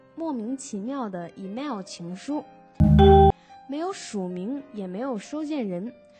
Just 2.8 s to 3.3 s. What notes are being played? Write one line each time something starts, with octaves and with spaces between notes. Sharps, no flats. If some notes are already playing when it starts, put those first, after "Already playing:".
Already playing: D#2 D#3 G#3
G4 G5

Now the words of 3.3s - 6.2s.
没有署名，也没有收件人，